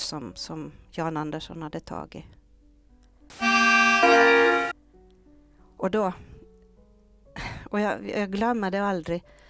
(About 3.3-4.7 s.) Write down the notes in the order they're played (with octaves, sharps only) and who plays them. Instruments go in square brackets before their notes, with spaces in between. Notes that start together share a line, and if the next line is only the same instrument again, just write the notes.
[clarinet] A#3 [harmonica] G4
[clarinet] C#4 [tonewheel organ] F4 A#4 [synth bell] F5